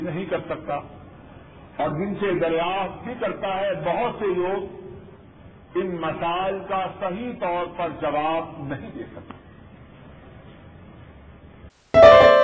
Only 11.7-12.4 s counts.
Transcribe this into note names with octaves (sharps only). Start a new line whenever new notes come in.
E5
D5
C5
D5